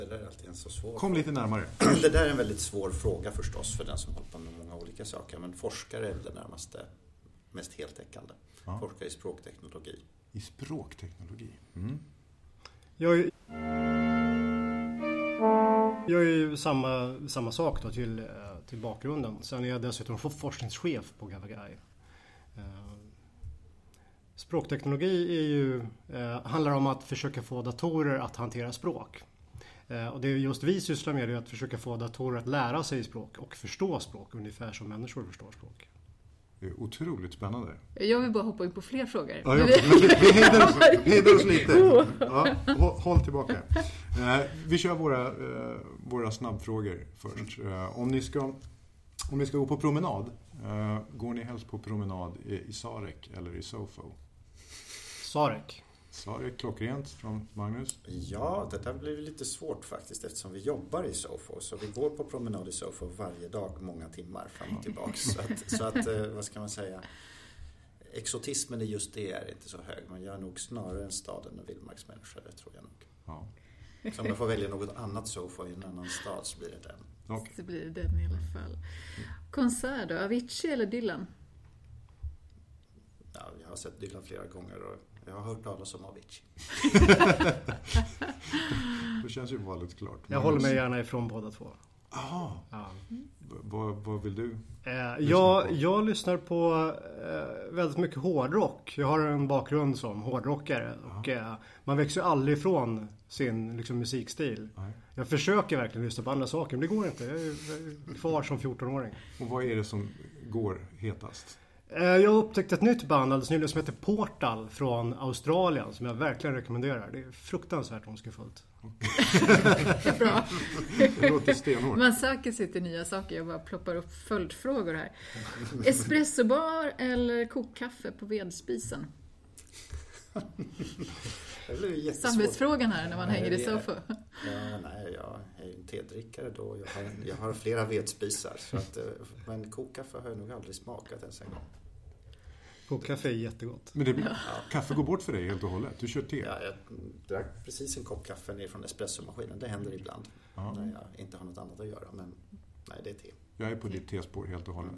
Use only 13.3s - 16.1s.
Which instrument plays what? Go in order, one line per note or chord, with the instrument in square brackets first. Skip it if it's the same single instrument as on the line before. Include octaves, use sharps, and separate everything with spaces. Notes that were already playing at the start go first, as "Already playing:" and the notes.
[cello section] D#2 A4 F5
D#4 D5
[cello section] G#3 C4 [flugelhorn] A3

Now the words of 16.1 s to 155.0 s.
jag är ju samma, samma sak då till, eh, till bakgrunden. Sen är jag dessutom forskningschef på Gavagai. Språkteknologi är ju, eh, handlar om att försöka få datorer att hantera språk. Eh, Och det just vi sysslar med är att försöka få datorer att lära sig språk och förstå språk ungefär som människor förstår språk. Det är otroligt spännande. Jag vill bara hoppa in på fler frågor. Ja, men vi, hejdar oss, hejdar oss lite. Ja, hå- håll tillbaka. Eh, vi kör våra, eh, våra snabbfrågor först. Eh, om, ni ska, om ni ska gå på promenad, går ni helst på promenad i, i Sarek eller i Sofo? Sarek. Sarek, klockrent från Magnus. Ja, det där blir lite svårt faktiskt eftersom vi jobbar i Sofo. Så vi går på promenad i Sofo varje dag många timmar fram och tillbaks. Så att, så att eh, vad ska man säga? Exotismen i just det är inte så hög. Men jag är nog snarare en staden och vildmarksmänniska, det tror jag nog. Ja. Så om jag får välja något annat Sofo i en annan stad så blir det den. Okej. Så blir det den i alla fall. Konsert då? Avicii eller Dylan? Ja, jag har sett Dylan flera gånger och jag har hört talas om Avicii. Då känns ju valet klart. Jag håller mig gärna ifrån båda två. Jaha, Ja. vad, vad vill du? Eh, jag, på. jag lyssnar på eh, väldigt mycket hårdrock. Jag har en bakgrund som hårdrockare. Och, eh, man växer ju aldrig ifrån sin liksom, musikstil. Nej. Jag försöker verkligen lyssna på andra saker, men det går inte. Jag är, jag är kvar som 14-åring. Och vad är det som går hetast? Eh, jag har upptäckt ett nytt band alldeles nyligen som heter Portal från Australien. Som jag verkligen rekommenderar. Det är fruktansvärt ondskefullt. Bra. Det låter stenhårt. Man söker sig till nya saker. Jag bara ploppar upp följdfrågor här. Espressobar eller kokkaffe på vedspisen? Det blir ju jättesvårt. Samvetsfrågan här när man Nej, hänger i Sofo. Ja, nej, jag är ju en tedrickare då. Jag har, jag har flera vedspisar. Så att, eh, men kokkaffe har jag nog aldrig smakat ens en gång. Kokkaffe är jättegott. Men det, kaffe går bort för dig helt och hållet? Du kör te? Ja, jag drack precis en kopp kaffe ner från espressomaskinen. Det händer ibland. Ja. När jag inte har något annat att göra. Men nej, det är te. Jag är på ditt tespår helt och hållet.